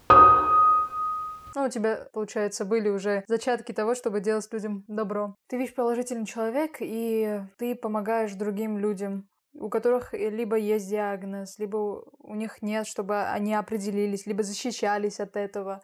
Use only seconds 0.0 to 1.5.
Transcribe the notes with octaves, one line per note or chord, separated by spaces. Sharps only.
D#6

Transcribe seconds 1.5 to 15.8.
Ну, у тебя, получается, были уже зачатки того, чтобы делать людям добро. Ты видишь положительный человек, и ты помогаешь другим людям у которых либо есть диагноз, либо у них нет, чтобы они определились, либо защищались от этого.